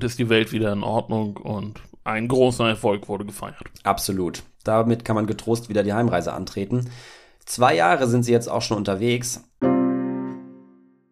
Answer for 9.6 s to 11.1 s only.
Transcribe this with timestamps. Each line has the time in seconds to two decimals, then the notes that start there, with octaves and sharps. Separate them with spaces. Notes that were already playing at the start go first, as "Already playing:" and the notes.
9.62 C3 G3 C4 F4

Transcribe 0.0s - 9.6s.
ist die Welt wieder in Ordnung und ein großer Erfolg wurde gefeiert. Absolut. Damit kann man getrost wieder die Heimreise antreten. Zwei Jahre sind sie jetzt auch schon unterwegs,